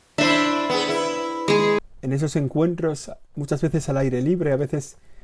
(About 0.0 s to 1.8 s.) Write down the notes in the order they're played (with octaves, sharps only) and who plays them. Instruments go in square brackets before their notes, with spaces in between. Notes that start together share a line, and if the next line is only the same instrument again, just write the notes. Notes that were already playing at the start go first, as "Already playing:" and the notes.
[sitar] D4 E4 [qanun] C5 E5
[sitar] B3 G#4
E4
[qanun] G#3 G#4